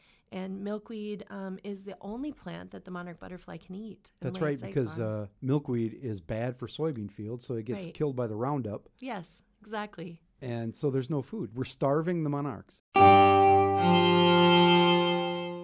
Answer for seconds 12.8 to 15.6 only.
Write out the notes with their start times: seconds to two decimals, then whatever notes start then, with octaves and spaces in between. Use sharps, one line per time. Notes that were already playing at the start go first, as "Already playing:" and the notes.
12.96 G2 G4
13.78 F3 C5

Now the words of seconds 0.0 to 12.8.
and milkweed um, is the only plant that the monarch butterfly can eat. That's right, because uh, milkweed is bad for soybean fields, so it gets Right. killed by the Roundup, yes, exactly. and so there's no food. We're starving the monarchs.